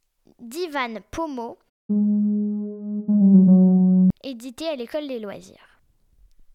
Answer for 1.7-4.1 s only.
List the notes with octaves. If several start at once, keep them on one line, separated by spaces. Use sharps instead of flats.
G#3
G#3
G3
F#3
F#3